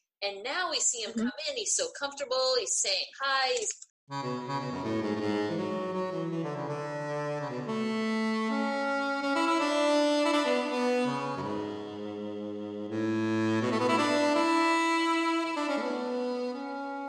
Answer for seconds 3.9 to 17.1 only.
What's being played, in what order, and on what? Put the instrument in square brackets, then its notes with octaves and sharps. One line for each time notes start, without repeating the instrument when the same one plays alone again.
[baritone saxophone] C#3
B2
C#3
B2
F#2
A2
G#2
A2
G#2
E3
F#3
F#3
E3
E3
D3
C#3
D3
C#3
B2
A3
C#4
C#4
E4
E4
D4
E4
D4
B3
B3
C#3
F#2
G#2
A2
B2
A3
B3
E4
D4
E4
E4
D4
C#4
A3
B3
C#4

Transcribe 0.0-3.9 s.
And now we see him mm-hmm. come in, he's so comfortable, he's saying hi, he's